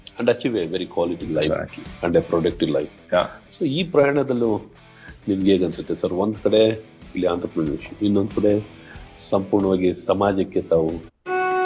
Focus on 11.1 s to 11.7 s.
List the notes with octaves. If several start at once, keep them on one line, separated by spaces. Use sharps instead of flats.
F#4